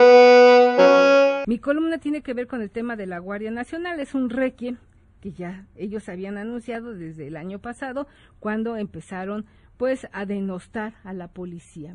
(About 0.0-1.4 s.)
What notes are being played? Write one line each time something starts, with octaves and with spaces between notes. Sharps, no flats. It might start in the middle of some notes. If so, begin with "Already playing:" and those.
Already playing: B3
F#3 C#4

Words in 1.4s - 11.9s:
Mi columna tiene que ver con el tema de la Guardia Nacional. Es un requiem que ya ellos habían anunciado desde el año pasado, cuando empezaron pues a denostar a la policía.